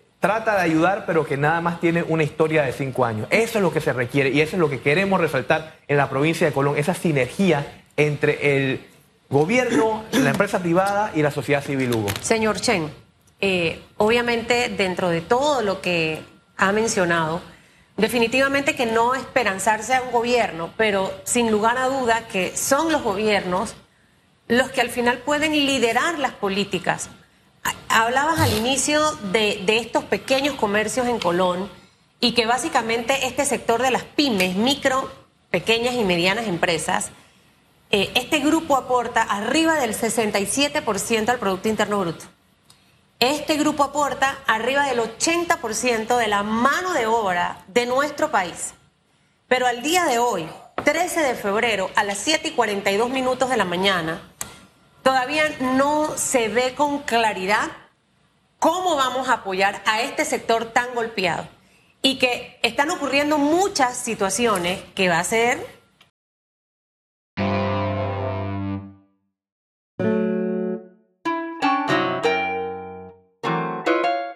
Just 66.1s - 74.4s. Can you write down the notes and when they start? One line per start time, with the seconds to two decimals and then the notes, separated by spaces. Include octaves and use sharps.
67.38 G2 C3 F3
69.99 F#3 A3
71.25 E4
71.62 C#4 D4 G5 A5
71.88 G2 C3 F#3 D#4 E4
72.23 F#2 A#4 G5
73.43 E3 F#3 A3 C4 A#4
73.86 E4 F4 B4 C#5 D#5
74.03 C#5 F5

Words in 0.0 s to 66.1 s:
trata de ayudar, pero que nada más tiene una historia de cinco años. Eso es lo que se requiere y eso es lo que queremos resaltar en la provincia de Colón, esa sinergia entre el gobierno, la empresa privada y la sociedad civil, Hugo. Señor Chen, eh, obviamente dentro de todo lo que ha mencionado, Definitivamente que no esperanzarse a un gobierno, pero sin lugar a duda que son los gobiernos los que al final pueden liderar las políticas. Hablabas al inicio de, estos pequeños comercios en Colón y que básicamente este sector de las pymes, micro, pequeñas y medianas empresas, eh, este grupo aporta arriba del 67% al Producto Interno Bruto. Este grupo aporta arriba del 80% de la mano de obra de nuestro país. Pero al día de hoy, 13 de febrero, a las 7 y 42 minutos de la mañana, todavía no se ve con claridad cómo vamos a apoyar a este sector tan golpeado. Y que están ocurriendo muchas situaciones que va a ser